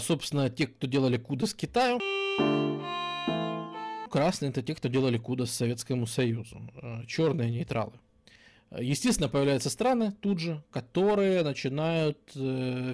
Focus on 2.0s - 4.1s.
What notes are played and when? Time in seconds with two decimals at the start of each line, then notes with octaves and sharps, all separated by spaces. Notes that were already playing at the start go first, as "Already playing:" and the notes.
Already playing: G4
2.38 D3 A3 D4 F4
2.82 F4
3.27 E3 A3 E4
3.72 A4